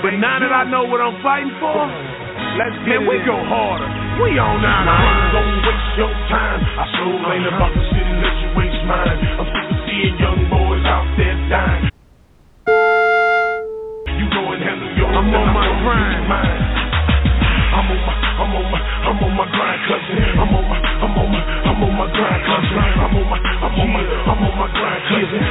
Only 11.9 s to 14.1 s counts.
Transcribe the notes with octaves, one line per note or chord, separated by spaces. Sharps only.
A4 F5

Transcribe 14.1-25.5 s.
You go and handle yours, I'm on my grind. I'm on my, I'm on my, I'm on my grind, cousin. I'm on my, I'm on my, I'm on my grind, cousin. I'm on my, I'm on my, I'm on my grind, cousin.